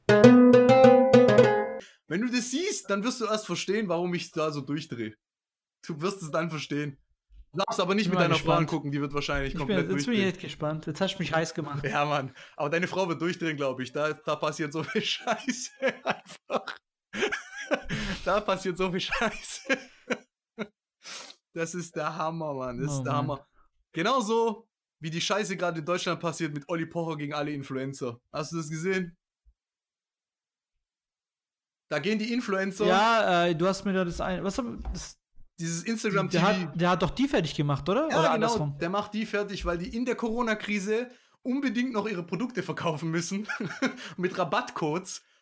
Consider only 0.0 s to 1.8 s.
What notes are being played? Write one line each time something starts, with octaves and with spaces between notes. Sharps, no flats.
G#3
B3
B3
C4
B3
B3
G#3
B3
G#3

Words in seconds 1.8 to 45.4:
Wenn du das siehst, dann wirst du erst verstehen, warum ich da so durchdrehe. Du wirst es dann verstehen. Du darfst aber nicht mit deiner Frau angucken, die wird wahrscheinlich ich komplett bin, Jetzt bin ich echt gespannt. Jetzt hast du mich heiß gemacht. Ja, Mann. Aber deine Frau wird durchdrehen, glaube ich. Da, da passiert so viel Scheiße einfach. da passiert so viel Scheiße. Das ist der Hammer, Mann. Das oh, ist der Mann. Hammer. Genauso wie die Scheiße gerade in Deutschland passiert mit Olli Pocher gegen alle Influencer. Hast du das gesehen? Da gehen die Influencer. Ja, äh, du hast mir da das ein. Was das, dieses Instagram TV. Der hat, der hat doch die fertig gemacht, oder? Ja, oder genau. Andersrum? Der macht die fertig, weil die in der Corona-Krise unbedingt noch ihre Produkte verkaufen müssen. mit Rabattcodes.